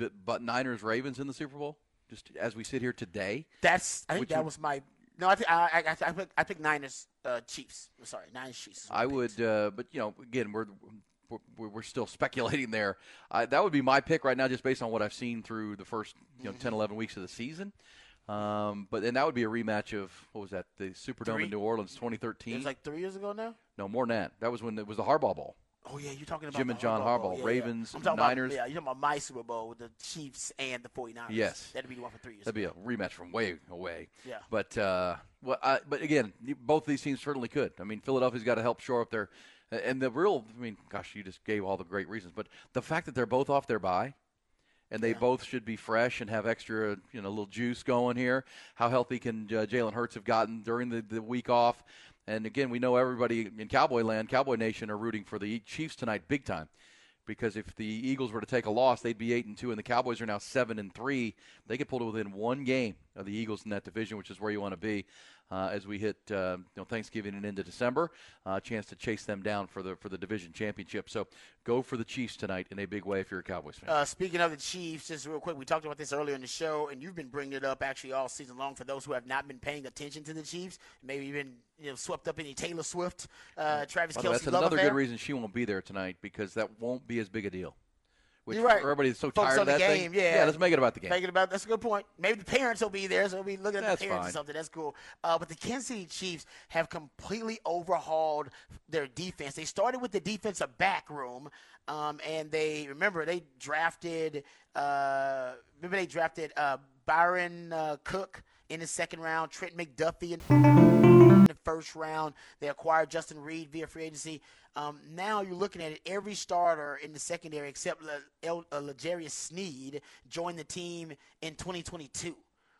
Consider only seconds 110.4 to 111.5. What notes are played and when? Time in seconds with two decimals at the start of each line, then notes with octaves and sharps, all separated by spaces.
110.50 C3 D4
110.64 D4
110.77 F3 A3 E4
111.03 C3 F4
111.21 E4
111.30 G3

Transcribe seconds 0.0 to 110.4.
but Niners Ravens in the Super Bowl. Just as we sit here today, That's I think that would- was my no. I think I I, I, picked, I picked Niners uh, Chiefs. Sorry, Niners Chiefs. I would. Uh, but you know, again, we're we're, we're still speculating there. I, that would be my pick right now, just based on what I've seen through the first you know 10, 11 weeks of the season. Um, but then that would be a rematch of what was that? The Superdome Three- in New Orleans, It 2013. was like three years ago now. no more than that. That was when it was the Harbaugh Bowl. Oh yeah, you're talking about Jim and John Harbaugh Harbaugh, Yeah, Ravens, yeah. I'm Niners. About, yeah, you're talking about my Super Bowl with the Chiefs and the 49ers. Yes. that'd be the one for three years. That'd be a rematch from way away. Yeah. But uh, well, I, but again, both of these teams certainly could. I mean, Philadelphia's got to help shore up their. And the real, I mean, gosh, you just gave all the great reasons. But the fact that they're both off their bye, and they both should be fresh and have extra, you know, little juice going here. How healthy can uh, Jalen Hurts have gotten during the, the week off? And again, we know everybody in Cowboy Land, Cowboy Nation, are rooting for the Chiefs tonight, big time. Because if the Eagles were to take a loss, they'd be eight and two, and the Cowboys are now seven and three. They could pull to within one game the Eagles in that division, which is where you want to be uh, as we hit uh, you know, Thanksgiving and into December. A chance to chase them down for the for the division championship. So go for the Chiefs tonight in a big way if you're a Cowboys fan. Uh, speaking of the Chiefs, just real quick, we talked about this earlier in the show, and you've been bringing it up actually all season long for those who have not been paying attention to the Chiefs. Maybe even you know swept up any Taylor Swift, uh, Travis By Kelsey that's another good reason she won't be there tonight because that won't be as big a deal. Which You're right. everybody's so Focus tired of that the thing. game. Yeah, let's make it about the game. Make it about. That's a good point. Maybe the parents will be there, so we'll be looking at That's the parents fine. or something. That's cool. Uh, but the Kansas City Chiefs have completely overhauled their defense. They started with the defensive back room, um, and they remember they drafted. Uh, remember they drafted uh, Byron uh, Cook in the second round, Trent McDuffie in